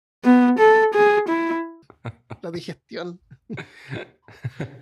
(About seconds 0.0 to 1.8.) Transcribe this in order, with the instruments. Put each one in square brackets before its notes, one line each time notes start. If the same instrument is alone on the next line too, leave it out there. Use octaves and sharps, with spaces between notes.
[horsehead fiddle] B3
A4
G#4
E4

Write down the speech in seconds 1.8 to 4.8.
la digestión.